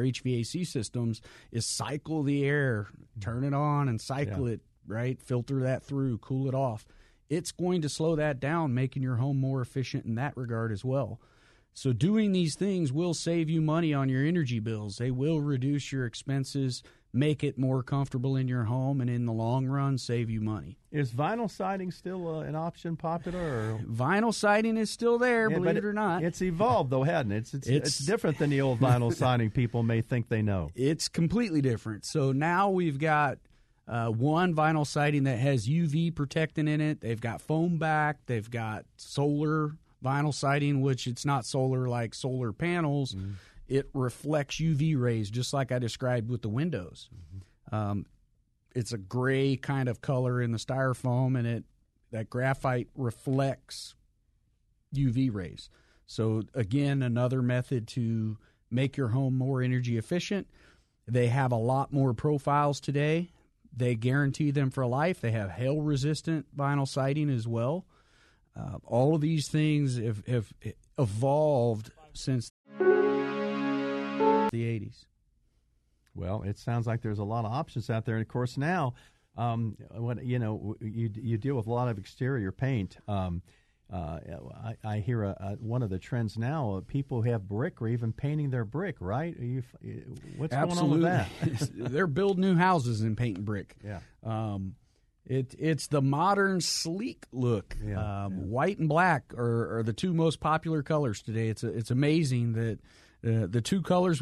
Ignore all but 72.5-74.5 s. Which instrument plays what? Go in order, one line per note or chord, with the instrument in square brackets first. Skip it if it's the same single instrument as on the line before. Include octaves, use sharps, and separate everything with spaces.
[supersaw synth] C#3 G#3 C#4
[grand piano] F#4
G#4
A4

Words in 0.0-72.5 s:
HVAC systems is cycle the air, turn it on and cycle yeah. it, right? Filter that through, cool it off. It's going to slow that down, making your home more efficient in that regard as well. So doing these things will save you money on your energy bills. They will reduce your expenses make it more comfortable in your home and in the long run save you money. Is vinyl siding still uh, an option popular? Or? Vinyl siding is still there, yeah, believe it, it, or not. It's evolved though, hasn't it? It's, it's, it's, it's different than the old vinyl siding people may think they know. It's completely different. So now we've got uh, one vinyl siding that has UV protectant in it. They've got foam back. They've got solar vinyl siding, which it's not solar like solar panels. Mm-hmm. It reflects UV rays, just like I described with the windows. Mm-hmm. Um, it's a gray kind of color in the styrofoam, and it that graphite reflects UV rays. So again, another method to make your home more energy efficient. They have a lot more profiles today. They guarantee them for life. They have hail resistant vinyl siding as well. Uh, all of these things have, have evolved since